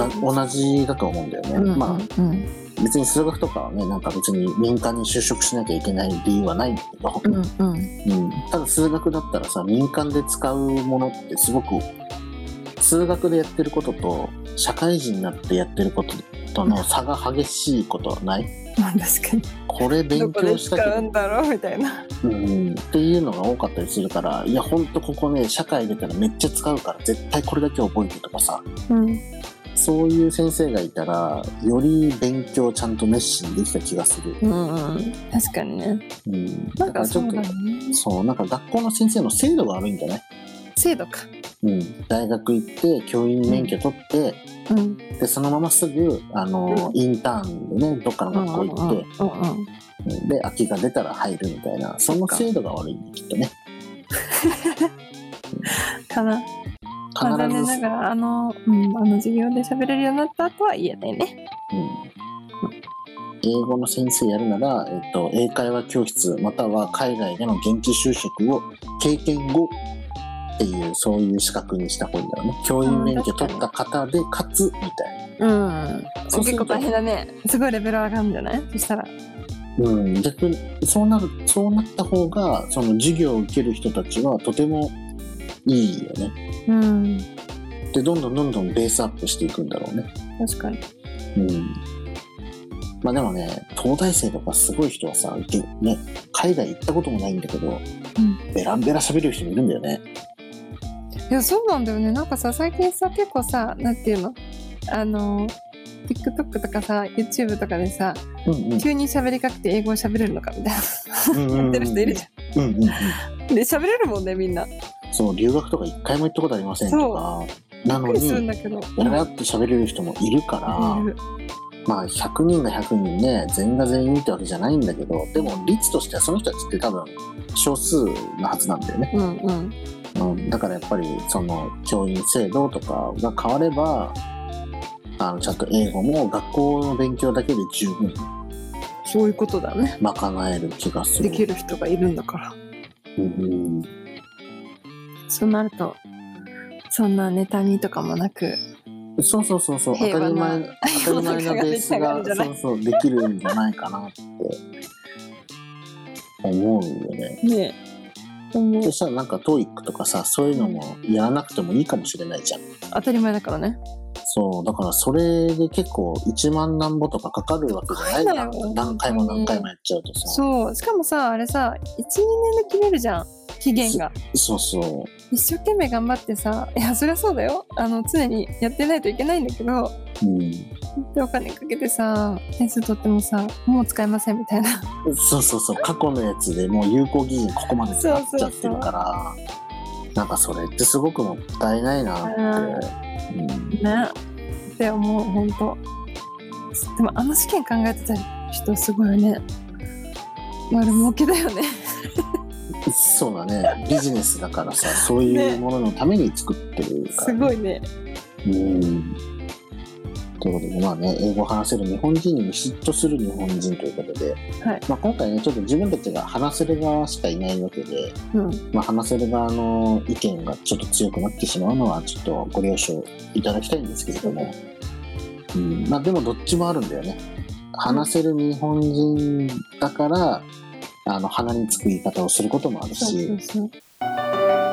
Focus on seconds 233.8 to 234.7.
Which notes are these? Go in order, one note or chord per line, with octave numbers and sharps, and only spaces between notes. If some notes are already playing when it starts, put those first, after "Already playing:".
B2 F#5
D5
G3 D5
F#5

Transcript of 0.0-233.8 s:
同じだと思うんだよね。うん。まあ、うん。別に数学とかはね、なんか別に民間に就職しなきゃいけない理由はないんだけど、うん。うん。うん、ただ数学だったらさ、民間で使うものってすごく、数学でやってることと、社会人になってやってることとの差が激しいことはない？まあ確かに。これ勉どこで強したけど使うんだろうみたいな。うん、っていうのが多かったりするから、いや、ほんとここね、社会出たらめっちゃ使うから、絶対これだけ覚えてとかさ、うん。そういう先生がいたら、より勉強ちゃんと熱心にできた気がする。うん。うん。確かにね。うん。なんだからちょっとかそうだ、ね。そう、なんか学校の先生の制度が悪いんじゃない？制度か。うん。大学行って、教員免許取って、うん。で、そのまますぐ、あの、インターンでね、どっかの学校行って、うんうん。うんで、空きが出たら入るみたいな、その制度が悪いんだ、きっとね。かな。まあ残念ながら、あの、うん、あの授業で喋れるようになったとは言えないね。うん、英語の先生やるなら、えっと、英会話教室または海外での現地就職を経験後っていうそういう資格にした方がいいんだろうね。教員免許取った方でかつみたいうん。そう結構大変だね。すごいレベル上がるんじゃない？そしたら。な。うん、逆にそうなるそうなった方がその授業を受ける人たちはとてもいいよね。うん。でどんどんどんどんベースアップしていくんだろうね。確かに。うん。まあでもね、東大生とかすごい人はさ、げね、海外行ったこともないんだけど、ベランベラ喋れる人もいるんだよね。いや、そうなんだよね。なんかさ、最近さ、結構さ、なんていうの？あの、TikTok とかさ、YouTube とかでさ、うんうん。急に喋りかけて英語を喋れるのかみたいな。やってる人いるじゃん。うんうんうん。ゃん。で、喋れるもんね、みんな。そう、留学とか一回も行ったことありませんとか、なのに。やらって喋れる人もいるから、いる まあ100人が100人ね、全員が全員ってわけじゃないんだけど、でも率としてはその人たちって多分 少数なはずなんだよね。うんうん。うん、だからやっぱりその教員制度とかが変われば、あの、ちゃんと英語も学校の勉強だけで十分そういうことだね。賄える気がする。できる人がいるんだから。うん。そうなると、そんな妬みとかもなく、そうそうそうそう。当たり前、当たり前のベースが、そうそう、できるんじゃないかなって思うよね。ね そしたらなんか TOEIC とかさ、そういうのもやらなくてもいいかもしれないじゃん。当たり前だからね。そう、だからそれで結構1万何ぼとかかかるわけじゃないじゃんかかんないよ何回も何回もやっちゃうとさ。そう。しかもさ、あれさ、1、2年 で決めるじゃん。期限が。そうそう。一生懸命頑張ってさ、いや、そりゃそうだよ。あの、常にやってないといけないんだけど、うん。で、お金かけてさ、点数取ってもさ、もう使えませんみたいな。そうそうそう。過去のやつでもう有効期限ここまで使っちゃってるから、なんかそれってすごくもったいないなって。うんね。って思う、ほんと。でも、あの試験考えてた人すごいよね。丸儲けだよね。そうだね。ビジネスだからさ、そういうもののために作ってるから、すごいね。うん。ということで、まあね、英語を話せる日本人に嫉妬する日本人ということで、はいまあ今回ね、ちょっと自分たちが話せる側しかいないわけで、うん。まあ話せる側の意見がちょっと強くなってしまうのは、ちょっとご了承いただきたいんですけれども、うん、まあでもどっちもあるんだよね。話せる日本人だから、あの、鼻につく言い方をすることもあるし。